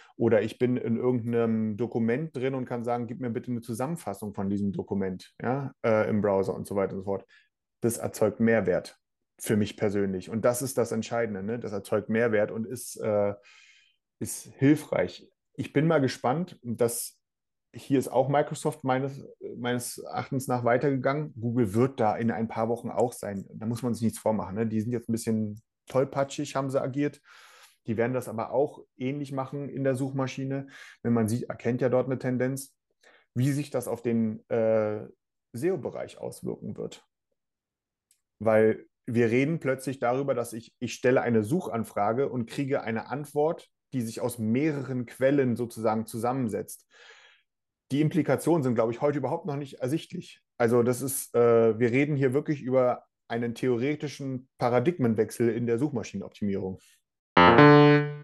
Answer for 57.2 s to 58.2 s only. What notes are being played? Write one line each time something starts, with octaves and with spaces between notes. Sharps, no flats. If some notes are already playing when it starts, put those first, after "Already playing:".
F2
A#2
D3